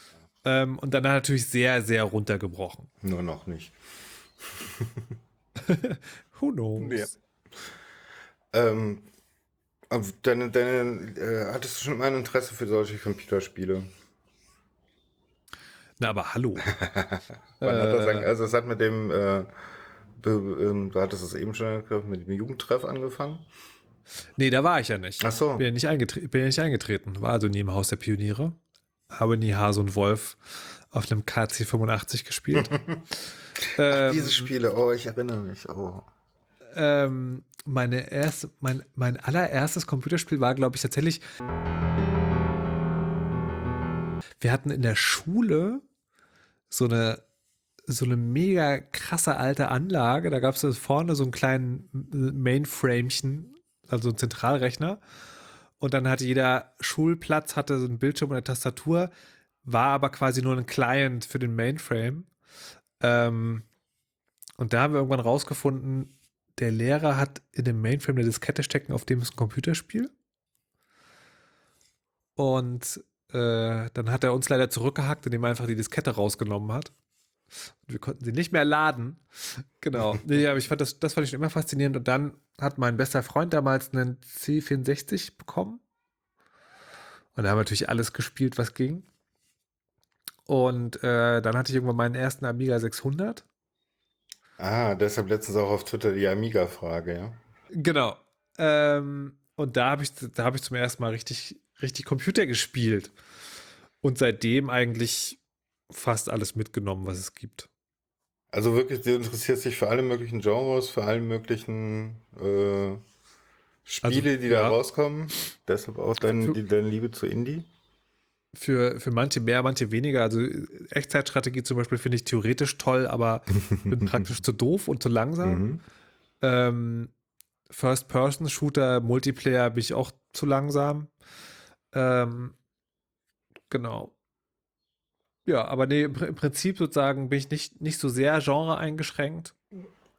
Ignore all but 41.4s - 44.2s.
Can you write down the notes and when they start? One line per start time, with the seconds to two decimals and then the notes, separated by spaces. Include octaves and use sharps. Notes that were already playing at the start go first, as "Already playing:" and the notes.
Already playing: B2
41.48 E1
41.65 E2
41.82 E1
41.98 G3
42.15 E1
42.31 B2
42.48 E1
42.65 E2
42.81 E2
42.98 G3
43.15 E1
43.32 B2
43.48 E2
43.65 B2
43.82 E2